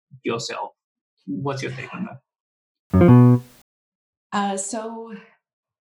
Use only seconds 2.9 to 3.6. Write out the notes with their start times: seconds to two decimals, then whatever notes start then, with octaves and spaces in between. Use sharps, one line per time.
2.94 F#2
3.01 F3
3.08 B2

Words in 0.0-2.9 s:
yourself? What's your take on that?